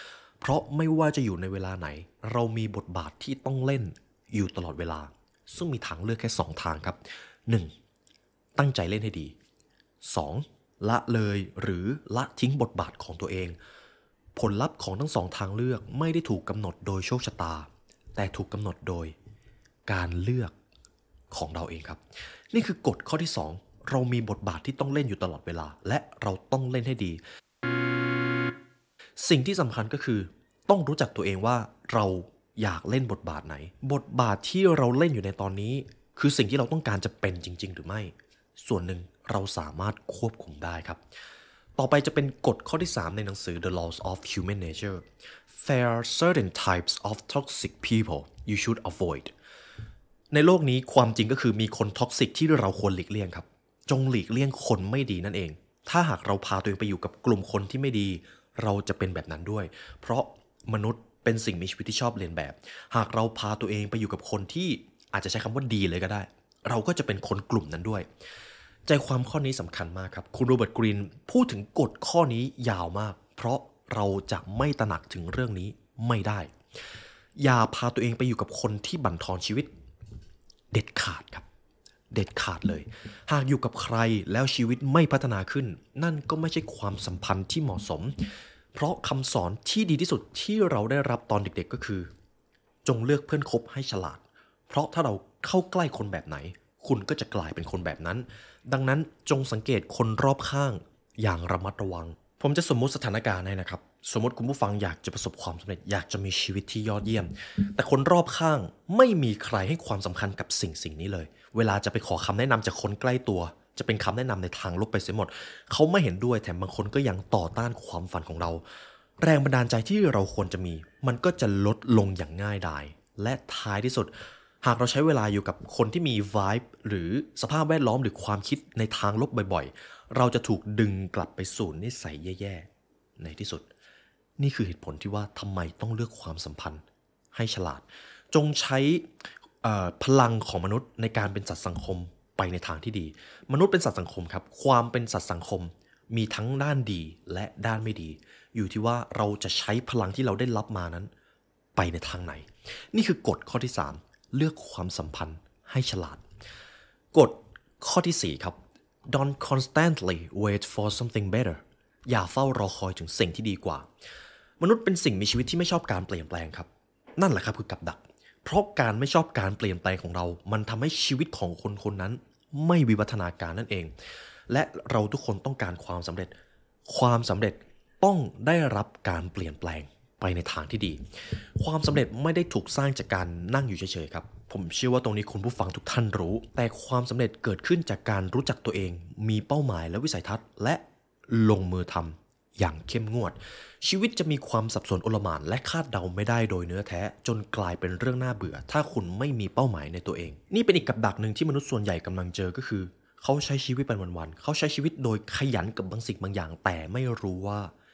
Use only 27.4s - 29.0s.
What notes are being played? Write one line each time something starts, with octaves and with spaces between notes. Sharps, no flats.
B2 C#4 F4